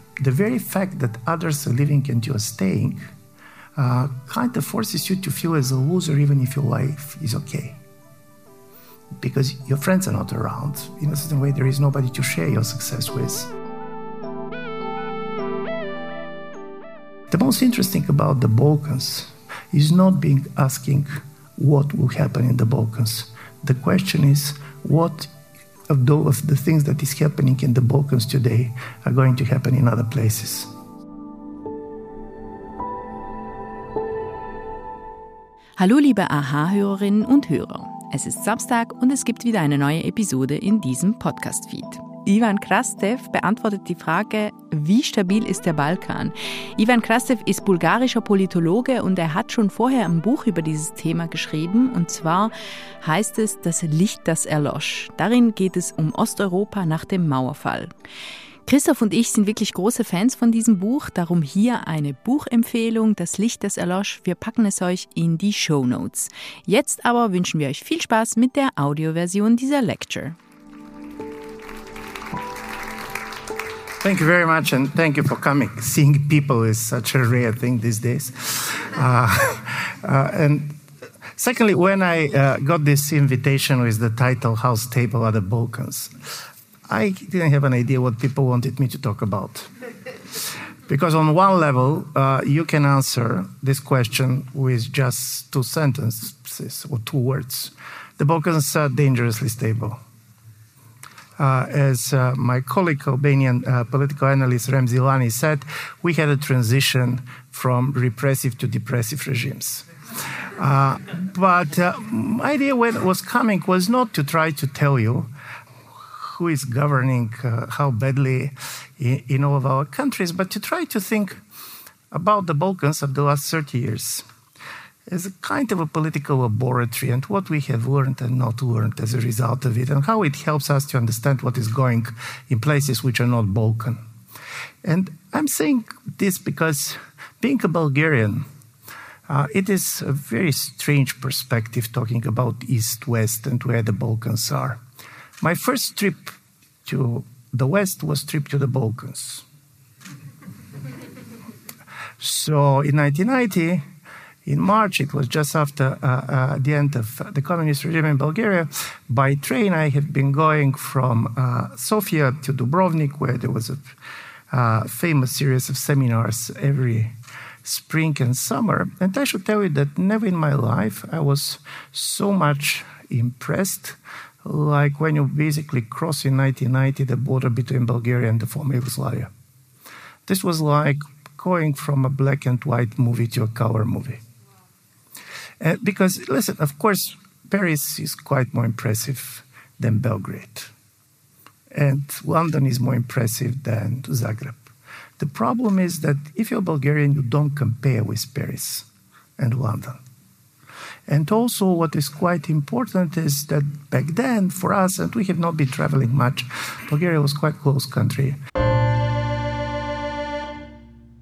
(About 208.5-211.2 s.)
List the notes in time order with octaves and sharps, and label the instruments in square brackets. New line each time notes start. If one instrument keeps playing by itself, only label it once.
[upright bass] C2 A#2 [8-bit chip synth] D4 [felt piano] C5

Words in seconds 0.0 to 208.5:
the very fact that others are living and you are staying uh, kind of forces you to feel as a loser even if your life is okay. Because your friends are not around. In a certain way, there is nobody to share your success with. The most interesting about the Balkans is not being asking what will happen in the Balkans. The question is what of the things that is happening in the Balkans today are going to happen in other places. Hallo liebe AHA-Hörerinnen und Hörer. Es ist Samstag und es gibt wieder eine neue Episode in diesem Podcast-Feed. Ivan Krastev beantwortet die Frage, wie stabil ist der Balkan? Ivan Krastev ist bulgarischer Politologe und er hat schon vorher ein Buch über dieses Thema geschrieben. Und zwar heißt es Das Licht, das erlosch. Darin geht es um Osteuropa nach dem Mauerfall. Christoph und ich sind wirklich große Fans von diesem Buch, darum hier eine Buchempfehlung, Das Licht, das erlosch. Wir packen es euch in die Show Notes. Jetzt aber wünschen wir euch viel Spaß mit der Audioversion dieser Lecture. Thank you very much, and thank you for coming. Seeing people is such a rare thing these days. Uh, uh, and secondly, when I uh, got this invitation with the title How Stable Are the Balkans, I didn't have an idea what people wanted me to talk about. Because on one level, uh, you can answer this question with just two sentences or two words. The Balkans are dangerously stable. Uh, as uh, my colleague, Albanian uh, political analyst Remzi Lani said, we had a transition from repressive to depressive regimes. Uh, but uh, my idea when it was coming was not to try to tell you who is governing how badly in, in all of our countries, but to try to think about the Balkans of the last 30 years as a kind of a political laboratory and what we have learned and not learned as a result of it, and how it helps us to understand what is going in places which are not Balkan. And I'm saying this because being a Bulgarian, uh, it is a very strange perspective talking about East West and where the Balkans are. My first trip to the West was trip to the Balkans. so in 1990, in March, it was just after uh, uh, the end of the communist regime in Bulgaria. By train, I had been going from uh, Sofia to Dubrovnik, where there was a famous series of seminars every spring and summer. And I should tell you that never in my life I was so much impressed like when you basically cross in 1990 the border between Bulgaria and the former Yugoslavia. This was like going from a black and white movie to a color movie. Uh, because, listen, of course, Paris is quite more impressive than Belgrade. And London is more impressive than Zagreb. The problem is that if you're Bulgarian, you don't compare with Paris and London. And also, what is quite important is that back then, for us, and we have not been traveling much, Bulgaria was quite close country